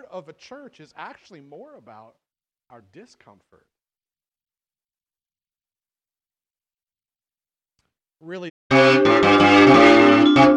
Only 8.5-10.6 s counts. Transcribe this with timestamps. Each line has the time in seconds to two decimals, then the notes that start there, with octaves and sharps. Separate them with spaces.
8.71 C3 G4 C5
8.88 D4 G4
9.05 A2 F4
9.23 G2
9.33 F4
9.40 G2 D4
9.57 D4 G4
9.67 C3
9.74 A2 F4
10.00 C4
10.08 D4
10.22 D4
10.26 F4
10.36 C3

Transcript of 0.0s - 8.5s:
of a church is actually more about our discomfort? Really